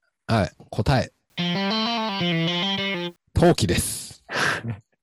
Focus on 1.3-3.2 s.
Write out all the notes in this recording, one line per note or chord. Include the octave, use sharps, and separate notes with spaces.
F3
G3
A3
A#3
A3
G3
F3
E3
F3
G3
G3
F3